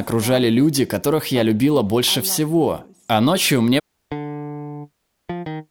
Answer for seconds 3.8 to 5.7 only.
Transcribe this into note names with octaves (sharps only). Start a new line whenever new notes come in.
D3
F3
D#3